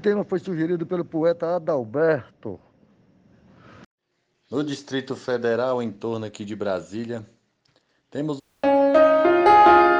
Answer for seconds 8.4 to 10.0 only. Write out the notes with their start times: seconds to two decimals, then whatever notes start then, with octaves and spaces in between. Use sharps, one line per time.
8.63 C#4
8.94 D#4
9.25 F4
9.46 G#4
9.66 F4